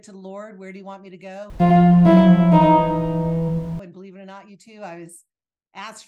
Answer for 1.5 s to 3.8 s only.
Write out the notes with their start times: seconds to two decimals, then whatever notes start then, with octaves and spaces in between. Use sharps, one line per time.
1.60 F3 F4
2.06 F#3 E4
2.29 F3
2.52 E3 D#4